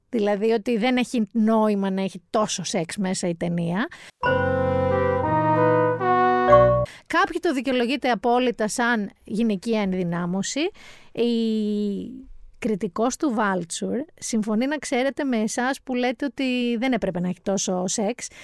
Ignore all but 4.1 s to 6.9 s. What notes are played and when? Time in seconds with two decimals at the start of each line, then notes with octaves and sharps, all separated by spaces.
4.23 F#1 C4 B4 C5 B5
4.90 G4
5.24 A#2 E3 D#4 A#5
5.56 B4
6.01 B3 F#4
6.48 B1 D5 F#5 C#6